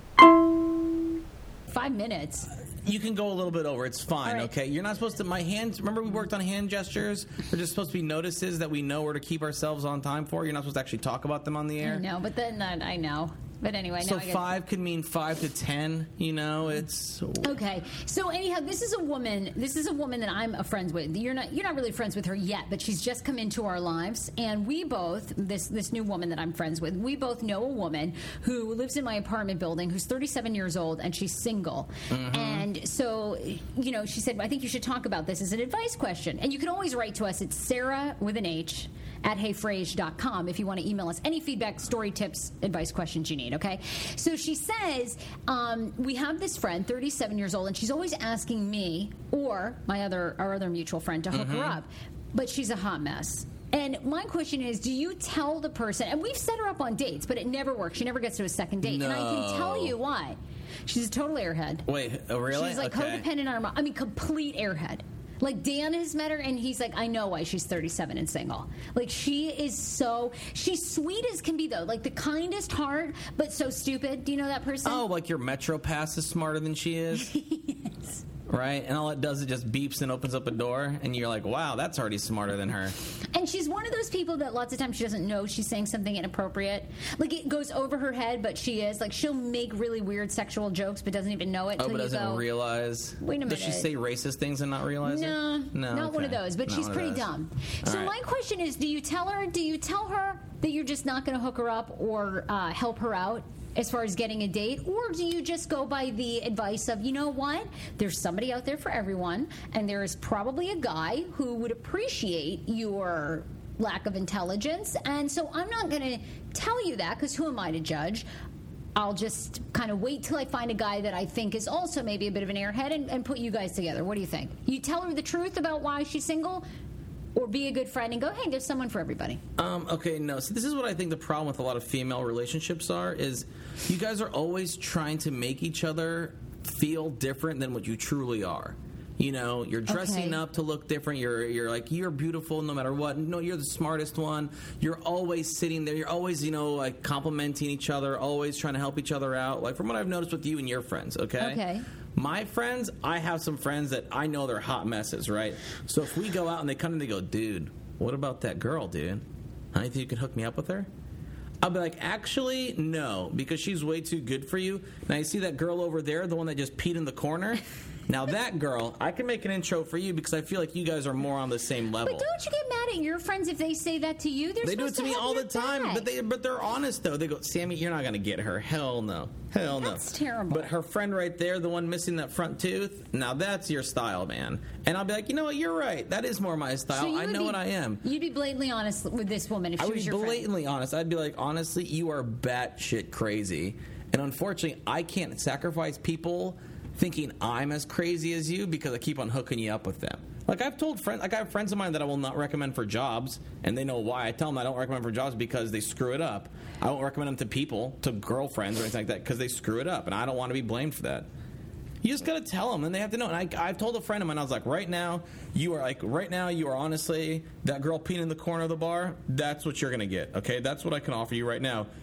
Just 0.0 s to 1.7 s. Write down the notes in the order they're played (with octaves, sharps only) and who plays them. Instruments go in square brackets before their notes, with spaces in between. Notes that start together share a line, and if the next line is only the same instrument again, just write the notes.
[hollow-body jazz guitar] E4 C6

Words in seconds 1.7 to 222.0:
Five minutes. You can go a little bit over. It's fine, right. okay? You're not supposed to. My hands. Remember, we worked on hand gestures. They're just supposed to be notices that we know where to keep ourselves on time for. You're not supposed to actually talk about them on the air. No, but then uh, I know. But anyway, So five could mean five to ten. You know, it's Okay. So anyhow, this is a woman. This is a woman that I'm a friends with. You're not. You're not really friends with her yet, but she's just come into our lives, and we both this this new woman that I'm friends with. We both know a woman who lives in my apartment building who's 37 years old and she's single. Mm-hmm. And so, you know, she said, I think you should talk about this as an advice question. And you can always write to us. It's Sarah with an H at heyfrase.com if you want to email us any feedback, story tips, advice questions you need, okay? So she says, um, we have this friend, 37 years old, and she's always asking me or my other our other mutual friend to hook her up, but she's a hot mess. And my question is, do you tell the person? And we've set her up on dates, but it never works. She never gets to a second date, and I can tell you why. She's a total airhead. wait. Oh, really? She's like okay. codependent on her mom. I mean, complete airhead. Like Dan has met her, and he's like, I know why she's 37 and single. Like she is so she's sweet as can be though, like the kindest heart, but so stupid. Do you know that person? Oh, like your Metro Pass is smarter than she is? Right? And all it does is just beeps and opens up a door, and you're like, wow, that's already smarter than her. And she's one of those people that lots of times she doesn't know she's saying something inappropriate. Like it goes over her head, but she is. Like she'll make really weird sexual jokes, but doesn't even know it. Oh, but doesn't go, realize. Wait a minute. Does she say racist things and not realize No, it? not one of those. But Not she's pretty dumb. All So right. my question is: Do you tell her? Do you tell her that you're just not going to hook her up or uh, help her out as far as getting a date, or do you just go by the advice of, you know what? There's somebody out there for everyone, and there is probably a guy who would appreciate your lack of intelligence, and so I'm not going to tell you that because who am I to judge? I'll just kind of wait till I find a guy that I think is also maybe a bit of an airhead and, and put you guys together. What do you think? You tell her the truth about why she's single, or be a good friend and go, hey, there's someone for everybody. Um, okay, no. So this is what I think the problem with a lot of female relationships are: is you guys are always trying to make each other feel different than what you truly are. You know, you're dressing Okay. up to look different. You're you're like you're beautiful no matter what. No, you're the smartest one. You're always sitting there. You're always you know like complimenting each other. Always trying to help each other out. Like from what I've noticed with you and your friends. Okay. Okay. My friends, I have some friends that I know they're hot messes, right? So if we go out and they come and they go, dude, what about that girl, dude? I think you can hook me up with her? I'll be like, actually, no, because she's way too good for you. Now you see that girl over there, the one that just peed in the corner? Now that girl, I can make an intro for you because I feel like you guys are more on the same level. But don't you get mad at your friends if they say that to you? They're They do it supposed to me all the time, back. but they but they're honest though. They go, Sammy, you're not going to get her. Hell no, hell no. That's terrible. But her friend right there, the one missing that front tooth, now that's your style, man. And I'll be like, you know what, you're right. That is more my style. So I know be- what I am. You'd be blatantly honest with this woman if I she was be your friend. blatantly honest. I'd be like, honestly, you are batshit crazy. And unfortunately, I can't sacrifice people thinking I'm as crazy as you because I keep on hooking you up with them. Like I've told friends, like I have friends of mine that I will not recommend for jobs, and they know why. I tell them I don't recommend for jobs because they screw it up. I won't recommend them to people, to girlfriends or anything like that, because they screw it up, and I don't want to be blamed for that. You just gotta tell them, and they have to know. And I, I've told a friend of mine, I was like, right now, you are like, right now, you are honestly that girl peeing in the corner of the bar. That's what you're gonna get. Okay, that's what I can offer you right now.